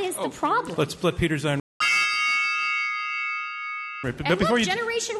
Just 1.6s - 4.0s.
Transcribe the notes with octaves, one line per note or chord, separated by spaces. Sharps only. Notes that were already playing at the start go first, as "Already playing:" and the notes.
D#6 F6 G#6 C7 C#7 E7